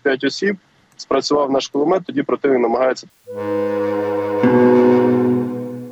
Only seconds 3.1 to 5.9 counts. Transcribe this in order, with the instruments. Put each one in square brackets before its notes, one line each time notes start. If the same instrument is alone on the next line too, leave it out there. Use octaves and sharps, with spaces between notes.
[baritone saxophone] G#2 [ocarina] B4
[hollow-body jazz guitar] B2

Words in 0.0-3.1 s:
п'ять осіб, спрацював наш кулемет, тоді противник намагається